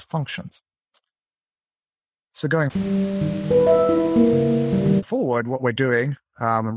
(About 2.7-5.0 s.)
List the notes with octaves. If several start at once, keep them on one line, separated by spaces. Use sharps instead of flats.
G3
D#3
B4
E5
E4
A#3
C#3
G3
D#3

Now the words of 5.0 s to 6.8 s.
forward, what we're doing, um, and